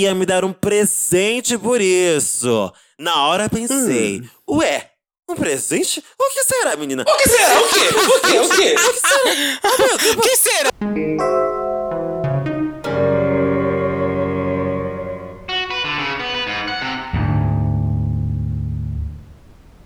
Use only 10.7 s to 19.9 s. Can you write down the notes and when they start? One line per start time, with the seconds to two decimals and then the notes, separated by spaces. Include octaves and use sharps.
10.81 G#3
10.96 D#3
11.19 F#4 C5 E5
11.91 E3
12.24 C#3
12.46 D#4
12.84 F#2 C#3 F3 G3 C#4 A#4 C#5
15.49 F#4
15.70 B4
15.84 D3
15.98 C#3
16.20 B3
16.34 B4
16.47 G#2
16.68 F#5
16.82 C3
17.13 D2 G#2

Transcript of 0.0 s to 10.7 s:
ia me dar um presente por isso. Na hora pensei, ué, um presente? O que será, menina? O que será? O quê? O quê? O quê? O que será?